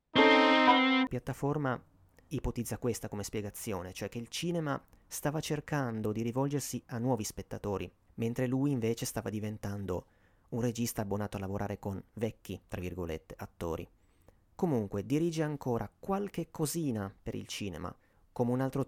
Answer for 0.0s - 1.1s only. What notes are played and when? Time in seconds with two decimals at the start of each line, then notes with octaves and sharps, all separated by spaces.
0.16 C4 C#4 D#4 A4
0.68 B4 F#5 B5